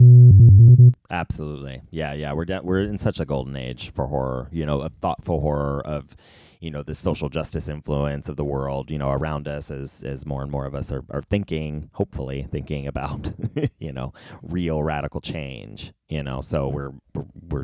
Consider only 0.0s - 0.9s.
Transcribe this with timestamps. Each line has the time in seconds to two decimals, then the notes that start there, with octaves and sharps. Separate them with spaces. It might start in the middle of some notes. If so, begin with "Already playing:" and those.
Already playing: B2
0.31 G2
0.39 A#2
0.49 G2
0.59 A#2
0.68 B2
0.78 B2